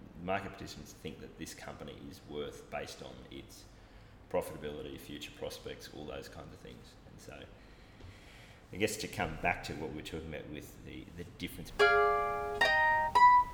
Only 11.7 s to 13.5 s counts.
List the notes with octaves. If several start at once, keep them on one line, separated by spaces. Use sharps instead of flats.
G#4 D5 F5
D#5 G5 A#5
B5